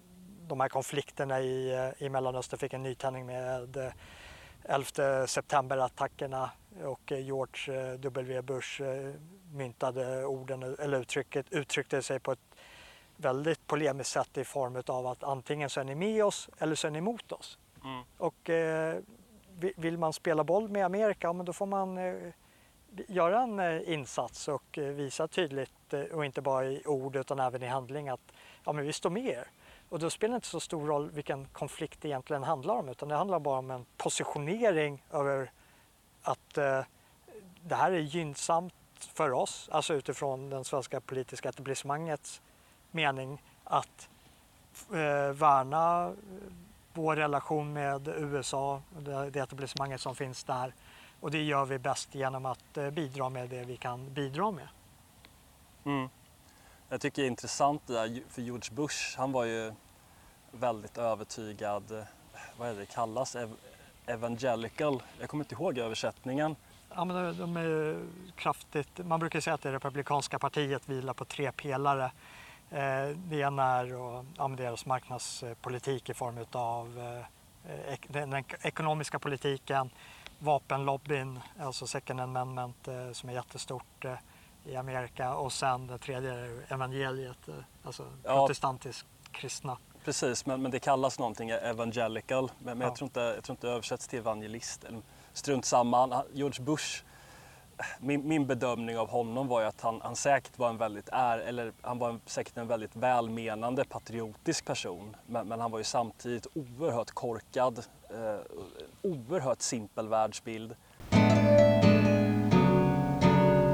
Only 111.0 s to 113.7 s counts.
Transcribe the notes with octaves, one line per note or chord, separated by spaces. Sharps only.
A2 G#3 B3 D4 F#5
E5
D5
E5
A2 G#3 B3 D4 A5
G#5
D2 C#3 F#3 B3 D4
D2 C#3 F#3 B3 D4